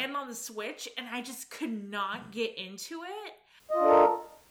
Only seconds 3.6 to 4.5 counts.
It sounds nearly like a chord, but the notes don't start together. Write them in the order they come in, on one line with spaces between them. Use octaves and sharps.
D#5 F4 D4 A4 A#4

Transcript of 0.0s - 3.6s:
and on the Switch and I just could not get into it.